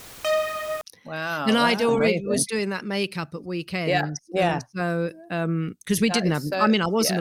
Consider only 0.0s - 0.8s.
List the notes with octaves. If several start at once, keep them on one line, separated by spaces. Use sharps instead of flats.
D#5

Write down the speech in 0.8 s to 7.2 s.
Wow. and I'd wow, already amazing. was doing that makeup at weekends. yeah. and So, um, because we That didn't have, so- I mean, I wasn't yeah.